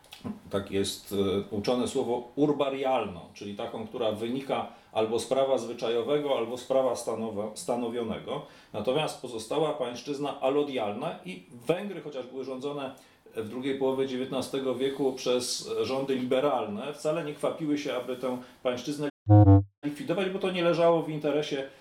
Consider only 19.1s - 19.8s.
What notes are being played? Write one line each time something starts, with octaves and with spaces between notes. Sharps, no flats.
G#2
G2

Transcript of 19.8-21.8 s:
likwidować, bo to nie leżało w interesie